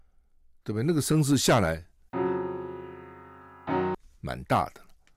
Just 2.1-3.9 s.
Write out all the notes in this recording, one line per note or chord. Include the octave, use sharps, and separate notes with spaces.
F2 C#3 F#3
F#2 D#3 F#3